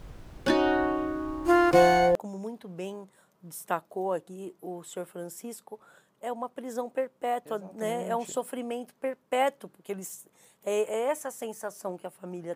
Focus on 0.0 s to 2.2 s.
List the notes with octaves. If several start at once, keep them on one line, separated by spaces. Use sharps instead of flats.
C#4 D#4 F#4
F4
F3 F#5